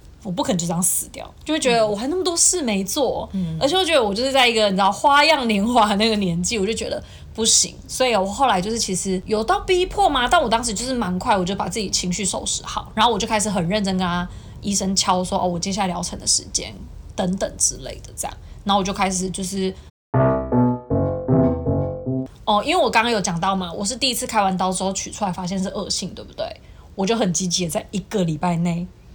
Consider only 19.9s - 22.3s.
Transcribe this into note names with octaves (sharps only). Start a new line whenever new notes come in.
C2
B2
F#1
E2 C3
F#1
C3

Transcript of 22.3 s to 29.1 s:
哦，因为我刚刚有讲到嘛，我是第一次开完刀之后取出来发现是恶性，对不对？我就很积极的在一个礼拜内，